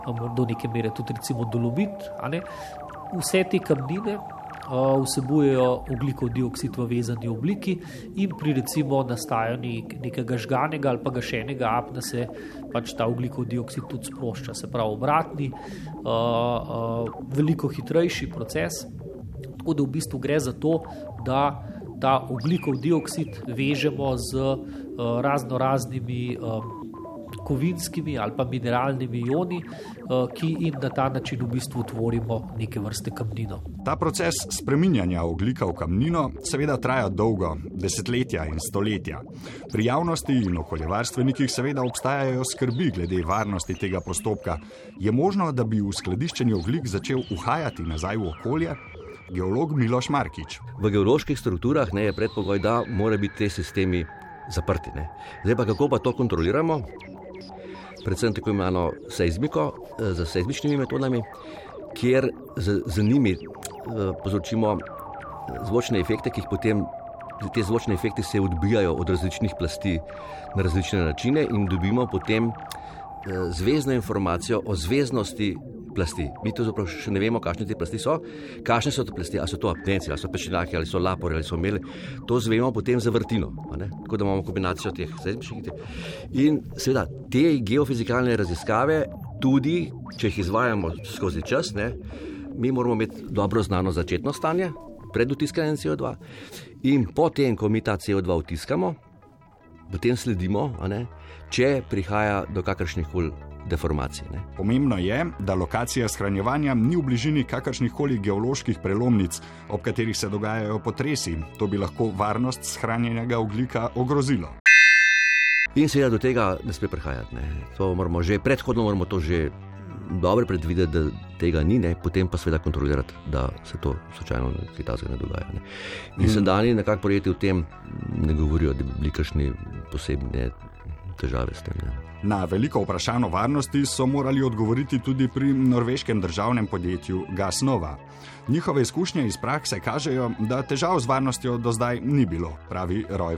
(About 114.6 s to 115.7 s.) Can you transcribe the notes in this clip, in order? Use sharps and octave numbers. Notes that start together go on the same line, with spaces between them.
G6 A6 B6 C7 D#7 E7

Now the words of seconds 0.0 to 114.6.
do neke mere tudi recimo dolomit. Vse te kamnine vsebujejo oglikov dioksid v vezani obliki in pri recimo nastajanju nekega žganega ali pa gašenega apna se pač ta oglikov dioksid tudi sprošča, se pravi obratni, uh, uh, veliko hitrejši proces. Tako da v bistvu gre za to, da ta oglikov dioksid vežemo z uh, razno raznimi um, kovinskimi ali pa mineralnimi ioni, uh, ki jim na ta način v bistvu tvorimo neke vrste kamnino. Ta proces spreminjanja oglika v kamnino seveda traja dolgo, desetletja in stoletja. Pri javnosti in okoljevarstvenikih seveda obstajajo skrbi glede varnosti tega postopka. Je možno, da bi v skladiščenju oglik začel uhajati nazaj v okolje? Geolog Miloš Markič. V geoloških strukturah ne, je predpogoj, da morajo biti ti sistemi zaprti. Ne. Zdaj pa kako pa to kontroliramo? predvsem tako imenovano seizmiko, eh, z seizmičnimi metodami, kjer z, z njimi eh, povzročimo zvočne efekte, ki jih potem. Te zvočne efekte se odbijajo od različnih plasti na različne načine, in dobimo potem zvezdno informacijo o zvezdnosti plasti. Mi to še ne vemo, kakšne te plasti so, kakšne so te plasti, ali so to apnenci, ali so pečenjaki, ali so lapori, ali so mele. To zvemo potem za vrtino, tako da imamo kombinacijo teh sedmih. In seveda te geofizikalne raziskave, tudi če jih izvajamo skozi čas, ne, mi moramo imeti dobro znano začetno stanje pred utiskanjem CO2 in potem, ko mi ta CO2 utiskamo, potem sledimo, ne, če prihaja do kakršnih koli deformacije. Ne. Pomembno je, da lokacija shranjevanja ni v bližini kakršnih koli geoloških prelomnic, ob katerih se dogajajo potresi. To bi lahko varnost shranjenega oglika ogrozilo.